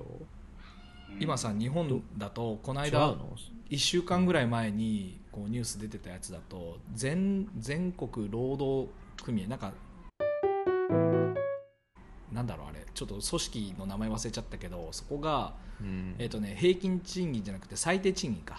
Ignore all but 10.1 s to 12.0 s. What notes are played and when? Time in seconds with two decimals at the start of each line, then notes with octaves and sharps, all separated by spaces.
10.20 D5
10.43 G4
10.66 F#4
10.89 A2 E3 B3 E4
11.13 F#4
11.35 C#5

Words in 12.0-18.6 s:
なんだろうあれちょっと組織の名前忘れちゃったけどそこが、うん。えーとね、平均賃金じゃなくて最低賃金か。